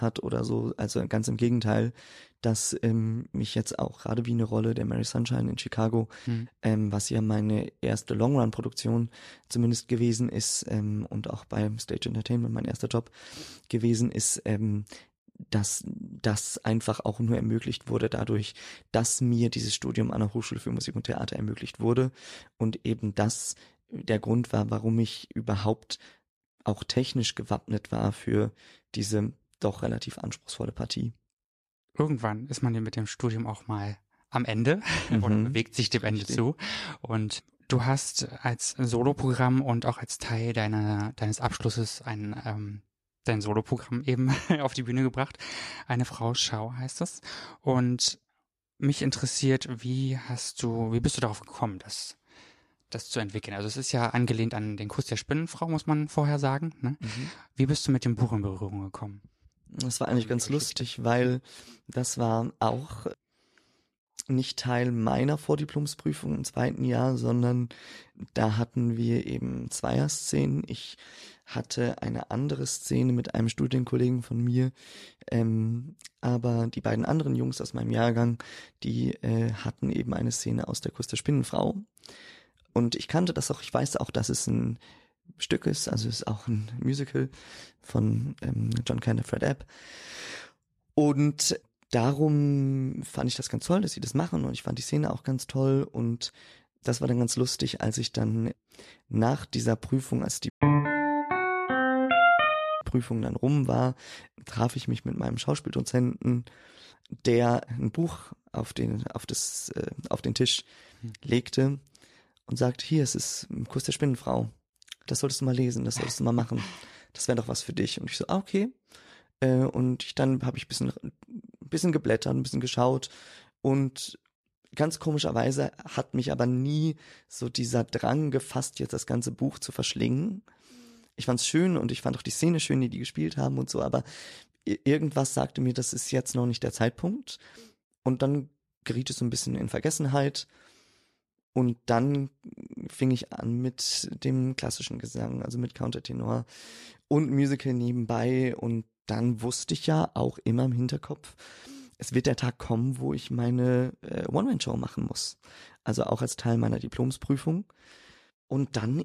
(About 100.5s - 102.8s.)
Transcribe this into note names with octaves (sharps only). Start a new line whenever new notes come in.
D3
D4
F#4
C4
F5
D#5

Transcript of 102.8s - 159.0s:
Prüfung dann rum war, traf ich mich mit meinem Schauspieldozenten, der ein Buch auf den, auf das, äh, auf den Tisch legte und sagte, hier, es ist ein Kuss der Spinnenfrau. Das solltest du mal lesen, das solltest du mal machen. Das wäre doch was für dich. Und ich so, ah, okay. Äh, und ich, dann habe ich bisschen, bisschen geblättert, ein bisschen geschaut und ganz komischerweise hat mich aber nie so dieser Drang gefasst, jetzt das ganze Buch zu verschlingen. Ich fand's schön und ich fand auch die Szene schön, die die gespielt haben und so, aber irgendwas sagte mir, das ist jetzt noch nicht der Zeitpunkt. Und dann geriet es so ein bisschen in Vergessenheit. Und dann fing ich an mit dem klassischen Gesang, also mit Countertenor und Musical nebenbei. Und dann wusste ich ja auch immer im Hinterkopf, es wird der Tag kommen, wo ich meine äh, One-Man-Show machen muss. Also auch als Teil meiner Diplomsprüfung. Und dann